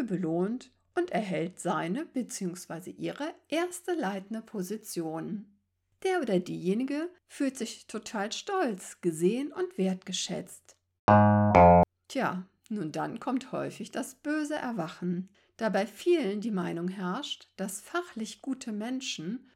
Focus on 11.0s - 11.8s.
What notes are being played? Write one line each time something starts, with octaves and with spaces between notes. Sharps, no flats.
G#2
F2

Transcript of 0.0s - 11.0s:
belohnt und erhält seine bzw. ihre erste leitende Position. Der oder diejenige fühlt sich total stolz, gesehen und wertgeschätzt.